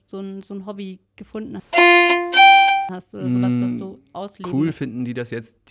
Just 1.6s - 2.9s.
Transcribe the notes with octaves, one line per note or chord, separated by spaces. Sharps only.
F4
G5